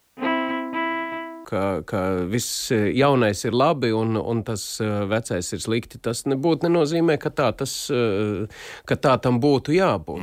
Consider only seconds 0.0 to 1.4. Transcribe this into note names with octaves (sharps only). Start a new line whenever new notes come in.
C4 E4
E4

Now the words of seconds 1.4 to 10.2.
ka, ka viss jaunais ir labi un, un tas vecais ir slikti. Tas nebūtu nenozīmē, ka tā, tas, ka tā tam būtu jābūt.